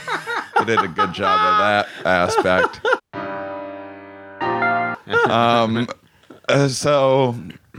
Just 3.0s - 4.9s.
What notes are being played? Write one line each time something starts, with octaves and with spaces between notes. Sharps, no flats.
G2 G3 D#4
A#2 F3 D#4 G4 A#5
F5